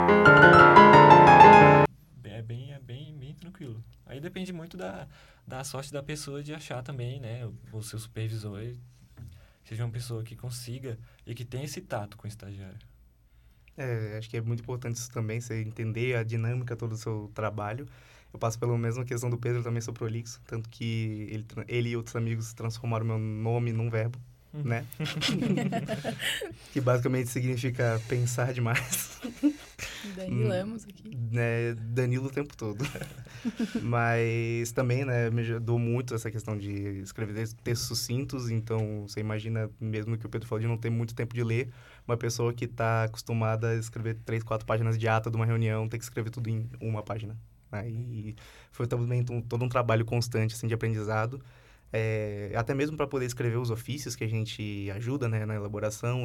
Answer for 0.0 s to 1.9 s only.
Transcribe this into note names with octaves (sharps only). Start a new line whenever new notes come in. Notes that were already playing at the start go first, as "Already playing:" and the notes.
Already playing: F2 F3
G#3
D3 F6
F6
F3 F#6
E6
F2 F6
G#3 B5
D3 A#5
F3 A5
F2 G#5
G#3 A5
G#5
D3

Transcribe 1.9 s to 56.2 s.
é bem é bem bem tranquilo. Aí depende muito da, da sorte da pessoa de achar também, né, o, o seu supervisor seja uma pessoa que consiga e que tenha esse tato com o estagiário. É, acho que é muito importante isso também, você entender a dinâmica todo do seu trabalho. Eu passo pela mesma questão do Pedro, também sou prolixo, tanto que ele, ele e outros amigos transformaram meu nome num verbo, né? que basicamente significa pensar demais, Dani Hum. Lamos aqui. né? Danilo o tempo todo. Mas também, né, me ajudou muito essa questão de escrever textos sucintos, então você imagina, mesmo que o Pedro falou de não ter muito tempo de ler, uma pessoa que está acostumada a escrever três, quatro páginas de ata de uma reunião, tem que escrever tudo em uma página. Aí foi também um- todo um trabalho constante, assim, de aprendizado. É, até mesmo para poder escrever os ofícios que a gente ajuda né, na elaboração,